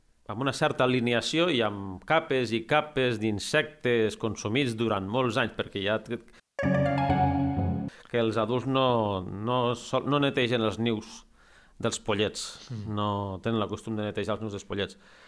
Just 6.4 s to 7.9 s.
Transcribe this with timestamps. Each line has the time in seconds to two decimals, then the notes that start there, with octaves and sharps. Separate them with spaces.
6.59 C#5
6.63 F2 C#3 F#3 C#4 D5
6.74 D5
6.86 F5
6.98 G#5
7.09 F2 C#3 F#3 C#4 F#5
7.57 F#2 C#3 F3 G#3